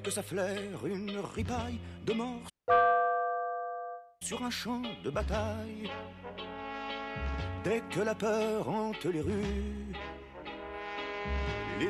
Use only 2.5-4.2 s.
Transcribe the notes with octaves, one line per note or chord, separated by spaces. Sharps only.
B4 F5 D6 G6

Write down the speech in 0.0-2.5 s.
que ça flaire une ripaille de mort